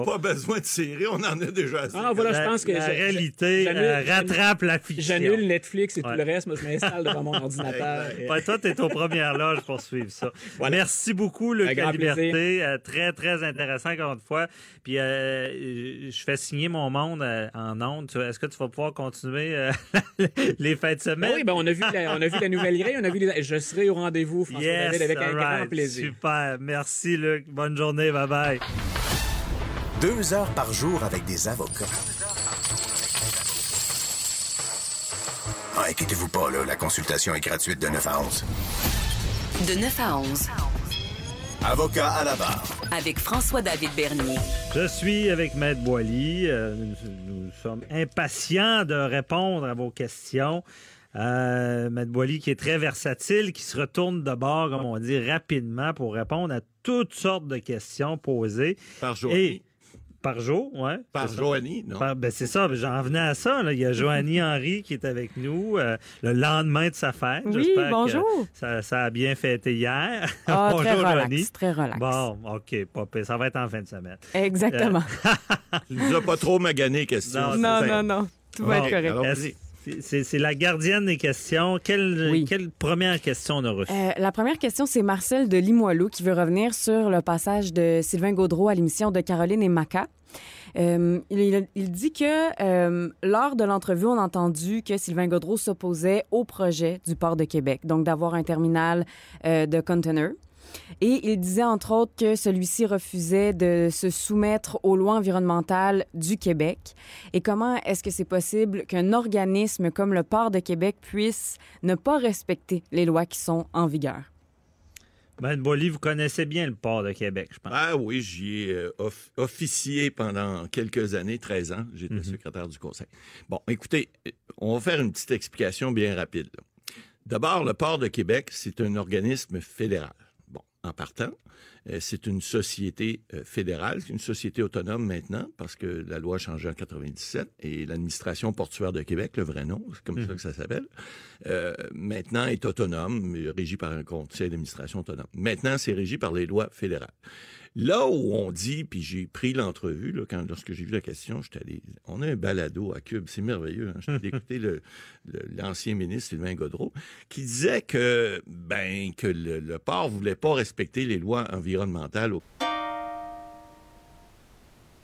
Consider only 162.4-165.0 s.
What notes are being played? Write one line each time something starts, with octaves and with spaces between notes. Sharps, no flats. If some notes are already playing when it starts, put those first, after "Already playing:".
D#4 D5 F5 A#5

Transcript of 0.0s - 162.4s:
Pas besoin de série, on en a déjà assez. Ah, voilà, je pense que. La réalité euh, rattrape la fiction. J'annule Netflix et tout le reste, moi, je m'installe devant mon ordinateur. Toi, t'es aux premières loges pour suivre ça. Merci beaucoup, Luc La Liberté. Euh, très, très intéressant, encore une fois. Puis, euh, je fais signer mon monde en ondes. Est-ce que tu vas pouvoir continuer les fêtes de semaine? oui, ben, on a vu la, a vu la nouvelle grille, on a vu les... Je serai au rendez-vous, François David, avec un grand plaisir. Super. Merci, Luc. Bonne journée. Bye-bye. Deux heures par jour avec des avocats. Ah, inquiétez-vous pas, là, la consultation est gratuite de 9 à 11. De 9 à 11. Avocat à la barre. Avec François-David Bernier. Je suis avec Maître Boily. Euh, nous, sommes impatients de répondre à vos questions. Euh, Matt Boily qui est très versatile, qui se retourne de bord, comme on dit, rapidement pour répondre à toutes sortes de questions posées. Par jour. Et, par jour, ouais. Par Joanie, non? ben c'est ça, j'en venais à ça. Là. Il y a Joanie Henry qui est avec nous euh, le lendemain de sa fête. Oui, bonjour. Ça, ça, a bien fêté hier. Ah, bonjour, très relax, Joanie. très relax. Bon, OK, pas Ça va être en fin de semaine. Exactement. Euh... Il nous a pas trop magané, question. Non, non, non, Tout va être correct. C'est la gardienne des questions. Quelle, quelle première question on a reçue? Euh, la première question, c'est Marcel de Limoilou qui veut revenir sur le passage de Sylvain Gaudreau à l'émission de Caroline et Maca. Euh, il, il, dit que euh, lors de l'entrevue, on a entendu que Sylvain Gaudreau s'opposait au projet du port de Québec, donc d'avoir un terminal euh, de container. Et il disait entre autres que celui-ci refusait de se soumettre aux lois environnementales du Québec. Et comment est-ce que c'est possible qu'un organisme comme le Port de Québec puisse ne pas respecter les lois qui sont en vigueur? Ben Bolly, vous connaissez bien le port de Québec, je pense. Ah oui, j'y ai euh, officié pendant quelques années, 13 ans. J'étais mhm. secrétaire du conseil. Bon, écoutez, on va faire une petite explication bien rapide. D'abord, le port de Québec, c'est un organisme fédéral en partant. Euh, c'est une société euh, fédérale, une société autonome maintenant, parce que la loi a changé en 97 et l'administration portuaire de Québec, le vrai nom, c'est comme ça mhm. que ça s'appelle, euh, maintenant est autonome, régi par un conseil d'administration autonome. Maintenant, c'est régi par les lois fédérales. Là où on dit, puis j'ai pris l'entrevue, là, quand, lorsque j'ai vu la question, j'étais allé, on a un balado à Cube, c'est merveilleux, hein, j'étais écouté le, l'ancien ministre Sylvain Godreau, qui disait que, ben, que le, le port voulait pas respecter les lois environnementales au